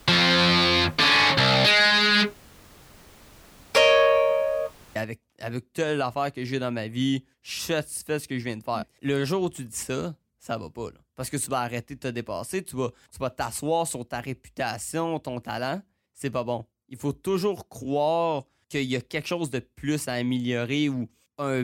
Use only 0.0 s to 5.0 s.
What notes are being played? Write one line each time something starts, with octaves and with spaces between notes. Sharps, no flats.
F2 F3
D3 C#4
C2
G#3
A#4 C#5 D#5